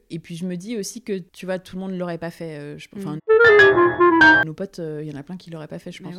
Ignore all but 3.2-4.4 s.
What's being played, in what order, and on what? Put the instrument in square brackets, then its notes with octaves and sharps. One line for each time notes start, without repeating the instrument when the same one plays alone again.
[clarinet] A4
A#4
[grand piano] A6
[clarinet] G#4
[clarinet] G4 [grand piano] G#6
[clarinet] F4
F4
E4
[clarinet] D#4 [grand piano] G6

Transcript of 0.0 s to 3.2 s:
Et puis je me dis aussi que, tu vois, tout le monde ne l'aurait pas fait. euh, je- Enfin, Mm.